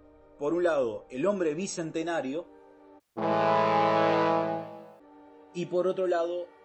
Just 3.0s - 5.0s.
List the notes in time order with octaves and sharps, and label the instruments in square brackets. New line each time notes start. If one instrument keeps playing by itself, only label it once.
[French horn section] A2 E3 G#3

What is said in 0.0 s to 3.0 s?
por un lado, El hombre bicentenario